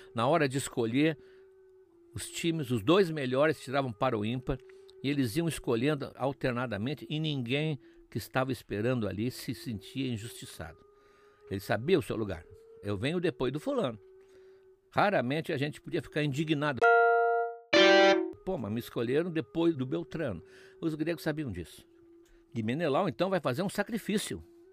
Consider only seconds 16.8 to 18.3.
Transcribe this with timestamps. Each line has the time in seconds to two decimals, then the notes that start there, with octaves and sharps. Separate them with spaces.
16.82 A#4 F5 F6
17.74 E4 F#4 G4 D5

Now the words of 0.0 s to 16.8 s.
na hora de escolher os times, os dois melhores tiravam para o ímpar e eles iam escolhendo alternadamente e ninguém que estava esperando ali se sentia injustiçado. Ele sabia o seu lugar. Eu venho depois do fulano. Raramente a gente podia ficar indignado.